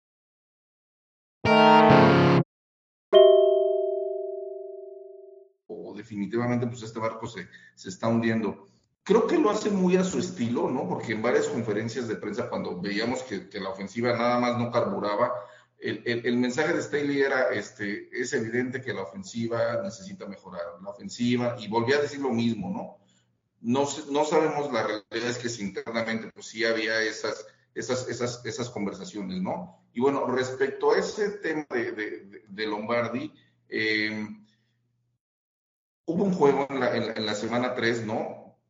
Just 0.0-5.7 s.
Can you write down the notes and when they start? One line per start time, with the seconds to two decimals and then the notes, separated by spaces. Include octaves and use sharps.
1.46 D#3 A3 A#4
1.90 C#3 F3
3.13 F#4 G4 D#5 E5 G7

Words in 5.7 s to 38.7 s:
o definitivamente pues este barco se, se está hundiendo. Creo que lo hace muy a su estilo, ¿no? Porque en varias conferencias de prensa cuando veíamos que, que la ofensiva nada más no carburaba, el, el, el, mensaje de Staley era, este, es evidente que la ofensiva necesita mejorar, la ofensiva, y volvía a decir lo mismo, ¿no? No, no sabemos, la realidad es que si internamente pues sí había esas, esas, esas, esas conversaciones, ¿no? Y bueno, respecto a ese tema de, de, Lombardi, eh, hubo un juego en la, en la, en la semana 3, ¿no?